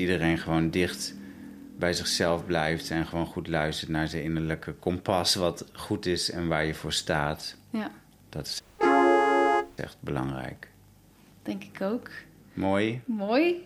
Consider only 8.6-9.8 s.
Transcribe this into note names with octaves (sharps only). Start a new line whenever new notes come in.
C#4 F4 G#4 A4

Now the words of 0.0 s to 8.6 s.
iedereen gewoon dicht bij zichzelf blijft en gewoon goed luistert naar zijn innerlijke kompas, wat goed is en waar je voor staat. Ja, Dat is